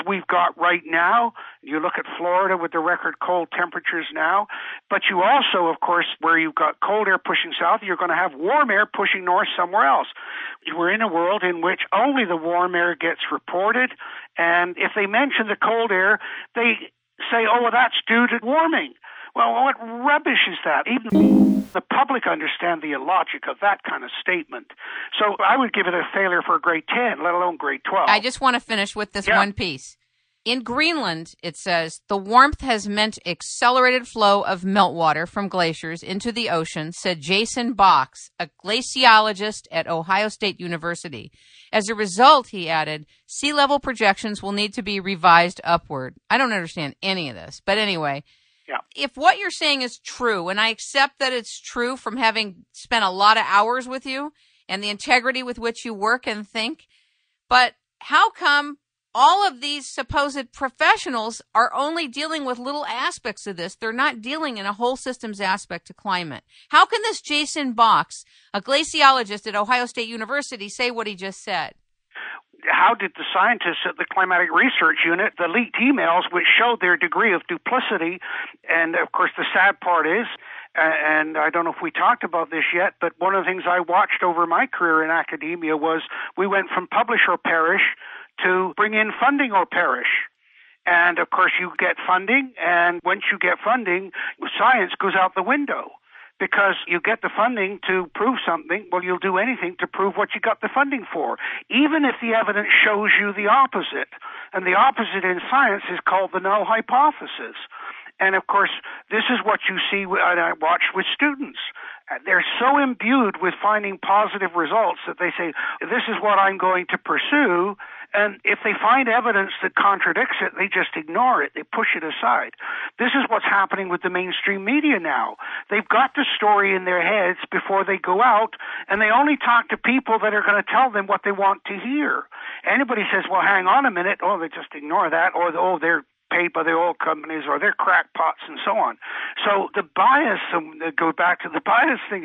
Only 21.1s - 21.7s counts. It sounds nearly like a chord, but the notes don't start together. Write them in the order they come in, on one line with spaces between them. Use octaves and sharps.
G3 D#4 E4 G#3 C4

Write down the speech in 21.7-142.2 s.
the public understand the illogic of that kind of statement. So I would give it a failure for grade 10, let alone grade 12. I just want to finish with this Yeah. one piece. In Greenland, it says the warmth has meant accelerated flow of meltwater from glaciers into the ocean, said Jason Box, a glaciologist at Ohio State University. As a result, he added, sea level projections will need to be revised upward. I don't understand any of this, but anyway. Yeah. If what you're saying is true, and I accept that it's true from having spent a lot of hours with you and the integrity with which you work and think, but how come all of these supposed professionals are only dealing with little aspects of this? They're not dealing in a whole systems aspect to climate. How can this Jason Box, a glaciologist at Ohio State University, say what he just said? how did the scientists at the Climatic Research Unit, the leaked emails which showed their degree of duplicity, and of course the sad part is, and I don't know if we talked about this yet, but one of the things I watched over my career in academia was we went from publish or perish to bring in funding or perish. And of course you get funding, and once you get funding, science goes out the window because you get the funding to prove something, well, you'll do anything to prove what you got the funding for, even if the evidence shows you the opposite. And the opposite in science is called the null hypothesis. And of course, this is what you see, and I watch with students. They're so imbued with finding positive results that they say, this is what I'm going to pursue. And if they find evidence that contradicts it, they just ignore it. They push it aside. This is what's happening with the mainstream media now. They've got the story in their heads before they go out, and they only talk to people that are going to tell them what they want to hear. Anybody says, well, hang on a minute, oh, they just ignore that, or, oh, they're paid by the oil companies or they're crackpots and so on. So the bias, um, go back to the bias thing